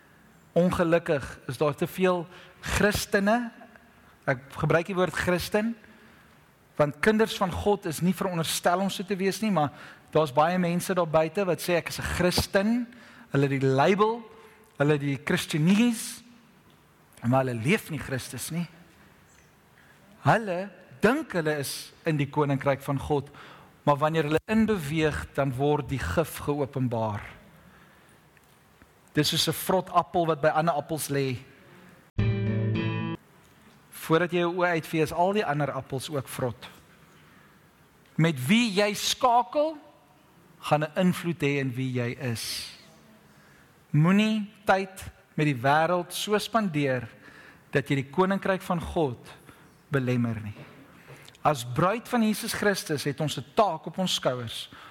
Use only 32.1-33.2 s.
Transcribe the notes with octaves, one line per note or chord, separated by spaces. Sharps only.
A2 G3
A2
A2 E3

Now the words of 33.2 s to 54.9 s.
Voordat jy jou oë uitvee, is al die ander appels ook vrot. Met wie jy skakel, gaan 'n invloed hê in wie jy is. Moenie tyd met die wêreld so spandeer dat jy die koninkryk van God belemmer nie. As bruid van Jesus Christus het ons 'n taak op ons skouers